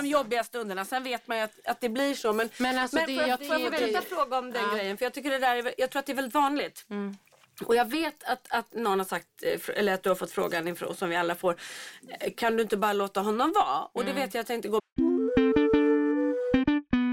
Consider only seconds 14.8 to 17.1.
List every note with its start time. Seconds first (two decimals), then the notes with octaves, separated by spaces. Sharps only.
14.98 C4 E4
15.08 F4
15.17 A4
15.28 B4
15.37 C4 A4
15.56 D4
15.73 D4
16.15 B4
16.54 C4
16.67 D4
16.93 B3